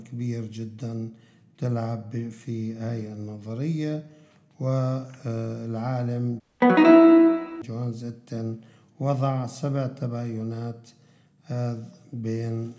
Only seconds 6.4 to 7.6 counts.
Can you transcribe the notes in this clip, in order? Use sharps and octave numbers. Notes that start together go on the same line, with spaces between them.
B3
F#3
D#4
E4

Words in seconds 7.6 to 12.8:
جوان زيتن وضع سبع تباينات بين